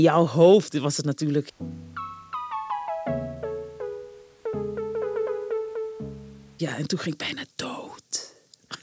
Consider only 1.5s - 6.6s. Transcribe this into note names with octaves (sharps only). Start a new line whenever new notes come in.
F#2 E3 B3
C#6 E6
B5 D#6
A5 C#6
G#5 B5
E5 G#5
D#2 C#3 E3 B3 C#5 E5
A4 C#5
G#4 B4
A4
E2 C#3 G#3 G#4
A4
A4
G#4 B4
A4
G#4 B4
A4
A4
C#2 C#3 G#3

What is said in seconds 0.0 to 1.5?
jouw hoofd was het natuurlijk...